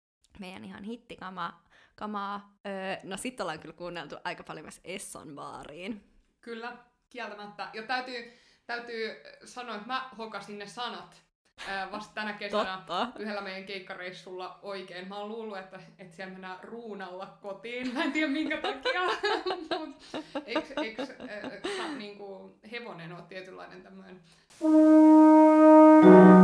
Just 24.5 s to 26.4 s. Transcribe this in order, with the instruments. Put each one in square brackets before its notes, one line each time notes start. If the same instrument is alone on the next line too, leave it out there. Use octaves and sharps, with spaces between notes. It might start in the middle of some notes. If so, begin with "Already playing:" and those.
[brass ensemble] D#4
[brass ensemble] E3 G3 D#4 [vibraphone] F#3 F#4